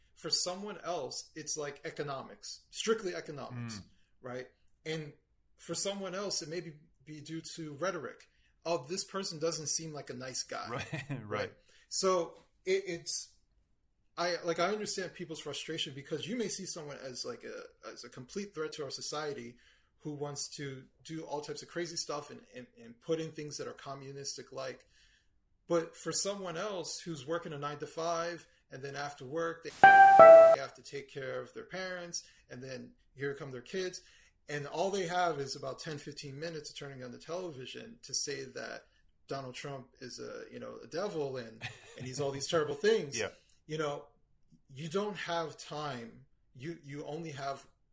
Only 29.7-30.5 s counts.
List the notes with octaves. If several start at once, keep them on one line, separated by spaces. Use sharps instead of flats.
G5
E5